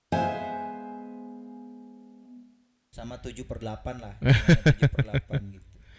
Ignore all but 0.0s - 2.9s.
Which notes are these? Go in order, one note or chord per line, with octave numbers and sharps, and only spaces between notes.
G#3 B3 C5 E5 F5 G#5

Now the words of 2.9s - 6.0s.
Sama 7 per 8 lah. Sama 7 per 8 gitu.